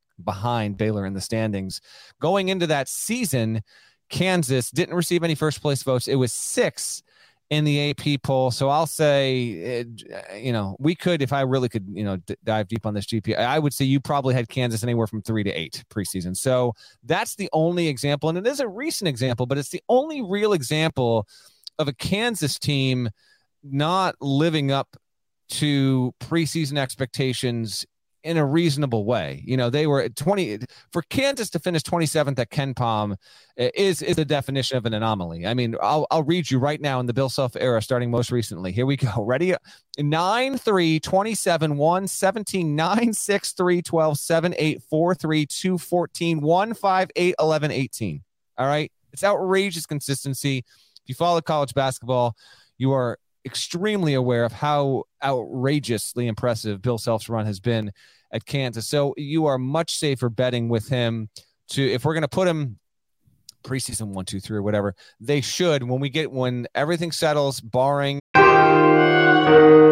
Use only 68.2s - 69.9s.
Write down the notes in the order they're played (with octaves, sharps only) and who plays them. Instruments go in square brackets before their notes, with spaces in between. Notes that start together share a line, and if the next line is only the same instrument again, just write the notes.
[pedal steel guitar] D#3 F4 C5 [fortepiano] G4 G5
[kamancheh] C#5 F#5
[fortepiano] D#3